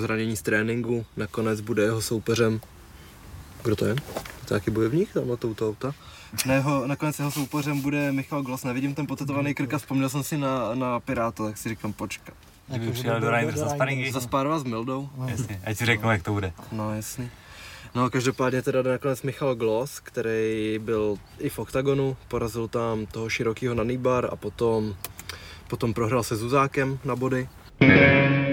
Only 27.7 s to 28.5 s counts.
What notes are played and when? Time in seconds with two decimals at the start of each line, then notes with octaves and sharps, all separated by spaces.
27.81 C3
27.88 F#2
27.95 C#3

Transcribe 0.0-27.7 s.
zranění z tréninku. Nakonec bude jeho soupeřem. Kdo to je? To je nějaký bojovník tam na touto auta? Ne, jeho, nakonec jeho soupeřem bude Michal Glos. Nevidím ten potetovaný krk a vzpomněl jsem si na, na Piráta, tak si říkám počkat. Kdyby přijel do Reinders za sparingy. Zaspárovat s Mildou? Jasně, ať si řeknu, jak to bude. No jasný. No každopádně teda nakonec Michal Glos, který byl i v OKTAGONu, porazil tam toho širokýho na Nýbar a potom, potom prohrál se Zuzákem na body.